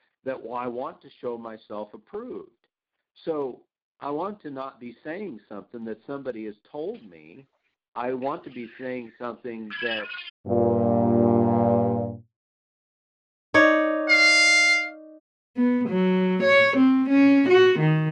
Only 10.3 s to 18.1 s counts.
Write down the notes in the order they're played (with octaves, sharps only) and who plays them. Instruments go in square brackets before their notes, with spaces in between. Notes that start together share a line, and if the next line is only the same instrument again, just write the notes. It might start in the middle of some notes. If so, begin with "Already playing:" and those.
[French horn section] G2 A#2
[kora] D#4 C#5 D5
[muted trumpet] F5
[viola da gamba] B3
F#3
C#5
C4
C#4
F#4
D#3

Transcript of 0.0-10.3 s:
that, well, I want to show myself approved. So I want to not be saying something that somebody has told me. I want to be saying something that